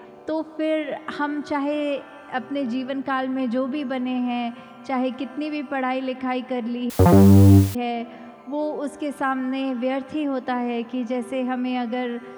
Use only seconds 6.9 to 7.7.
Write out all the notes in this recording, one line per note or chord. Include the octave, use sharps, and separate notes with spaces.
F#2
F3
G2